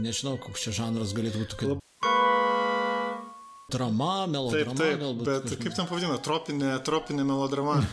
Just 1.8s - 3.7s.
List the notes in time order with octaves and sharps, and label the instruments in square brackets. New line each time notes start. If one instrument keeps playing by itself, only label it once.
[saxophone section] G#3 A#3 [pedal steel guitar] B4 [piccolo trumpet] B5 [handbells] C#6